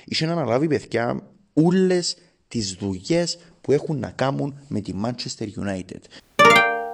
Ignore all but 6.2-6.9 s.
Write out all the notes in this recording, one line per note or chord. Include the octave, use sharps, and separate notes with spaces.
D5
A#4
F5
G5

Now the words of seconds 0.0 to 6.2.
Είχε αναλάβει παιδιά όλες τις δουλειές που έχουν να κάνουν με τη Manchester United.